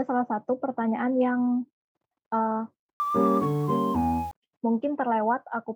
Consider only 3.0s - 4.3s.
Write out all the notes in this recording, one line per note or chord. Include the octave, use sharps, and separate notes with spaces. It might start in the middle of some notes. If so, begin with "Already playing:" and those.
Already playing: D6
G3 A#3 C#4
D3 C#6
G3 A#3 C#4 C6
E2 G#5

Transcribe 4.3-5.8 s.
mungkin terlewat aku